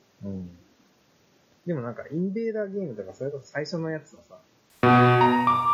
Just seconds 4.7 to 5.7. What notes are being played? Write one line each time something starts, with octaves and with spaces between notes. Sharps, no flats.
B2
A#5
D6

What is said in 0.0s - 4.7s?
ても。うん。でもなんか、インベーダーゲームとか、それこそ最初のやつはさ、